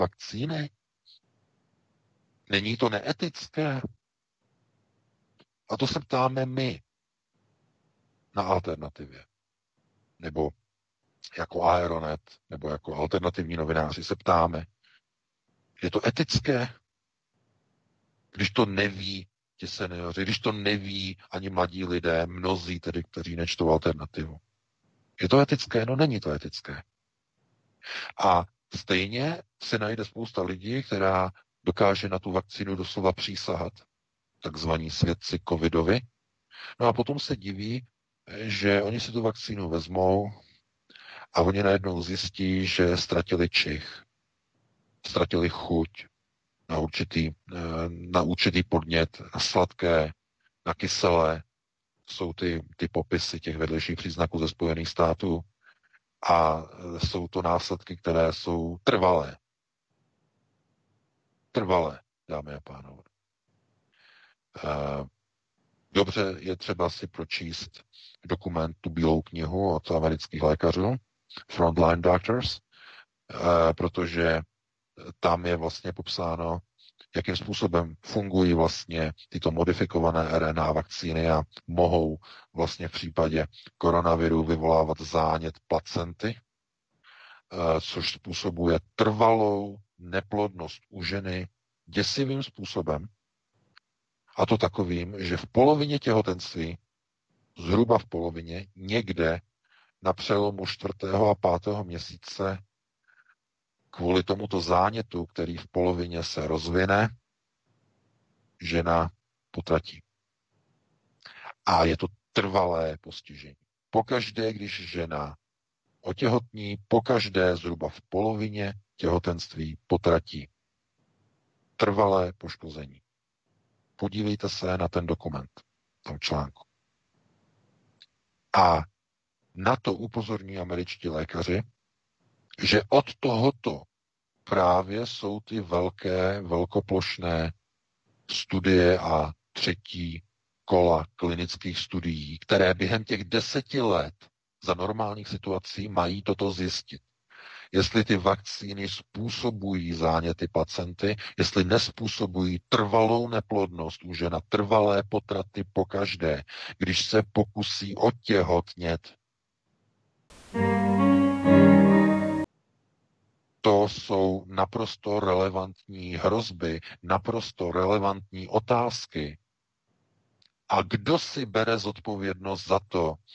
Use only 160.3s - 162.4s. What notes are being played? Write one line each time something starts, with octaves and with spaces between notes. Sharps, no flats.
G2 G3 A#3
C#4
G2 D#3 G3 C#4
D#4